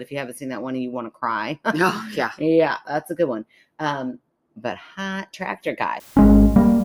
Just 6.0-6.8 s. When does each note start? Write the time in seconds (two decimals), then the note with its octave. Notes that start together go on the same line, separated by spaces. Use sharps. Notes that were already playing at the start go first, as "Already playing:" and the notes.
6.17 G#1 G#3 C#4
6.56 G3 A#3